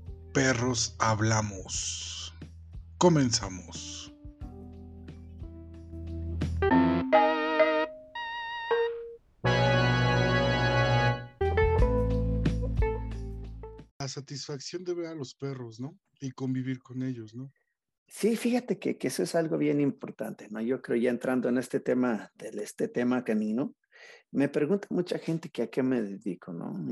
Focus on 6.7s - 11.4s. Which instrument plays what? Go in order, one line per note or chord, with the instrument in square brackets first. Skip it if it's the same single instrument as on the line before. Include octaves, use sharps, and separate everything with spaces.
[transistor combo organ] F2 E3 [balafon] C4
[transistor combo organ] D#4 A#4 [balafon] D#5 G#5
[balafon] D#5
[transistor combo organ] A#5
[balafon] A#4
[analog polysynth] A#1 B2 C#5 G#5 F#6 B6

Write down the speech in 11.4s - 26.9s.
La satisfacción de ver a los perros, ¿no? Y convivir con ellos, ¿no? Sí, fíjate que, que, eso es algo bien importante, ¿no? Yo creo ya entrando en este tema, de este tema canino, me pregunta mucha gente que a qué me dedico, ¿no?